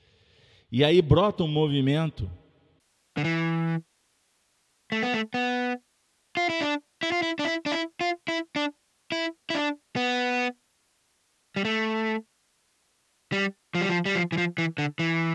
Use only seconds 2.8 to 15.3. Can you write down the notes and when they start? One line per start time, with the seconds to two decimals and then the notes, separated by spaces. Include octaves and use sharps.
3.17 D3
3.24 E3
4.92 A3
5.03 B3
5.14 A3
5.34 B3
6.37 F4
6.50 E4
6.61 D4
7.03 E4
7.12 F4
7.23 E4
7.39 D4
7.45 E4
7.66 D4
7.72 E4
8.01 F4
8.28 E4
8.56 D4
9.12 E4
9.50 E4
9.55 D4
9.96 B3
11.56 G3
11.65 A3
13.32 G3
13.75 F3
13.81 G3
13.89 F3
14.06 G3
14.15 F3
14.32 E3
14.38 F3
14.58 E3
14.78 D3
14.99 E3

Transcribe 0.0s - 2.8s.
E aí brota um movimento